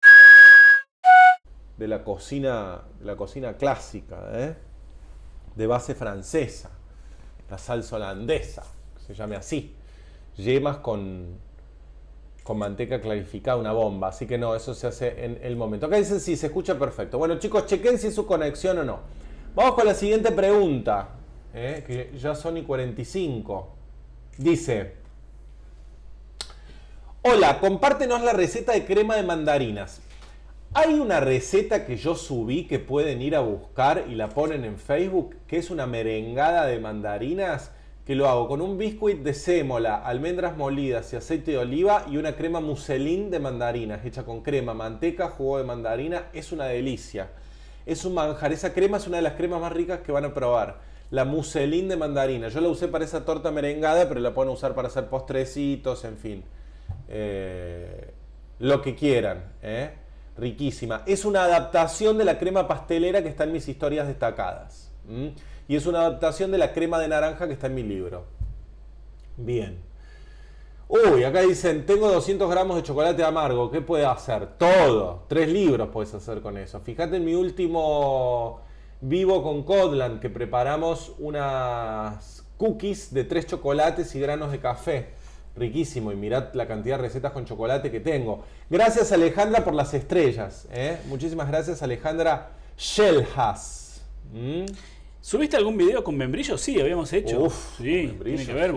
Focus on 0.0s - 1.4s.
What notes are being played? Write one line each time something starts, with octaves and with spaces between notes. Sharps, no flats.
G#6
F#5